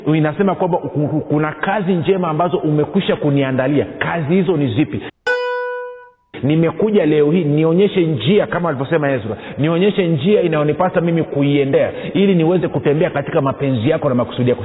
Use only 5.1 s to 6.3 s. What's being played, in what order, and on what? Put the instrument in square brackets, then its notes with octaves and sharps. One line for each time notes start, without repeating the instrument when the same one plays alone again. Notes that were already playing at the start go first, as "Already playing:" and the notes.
[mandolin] B4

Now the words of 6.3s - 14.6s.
Nimekuja leo hii nionyeshe njia kama alivyosema ezra. Nionyeshe njia inayonipasa mimi kuiendea ili niweze kutembea katika mapenzi yako na makusudi yako.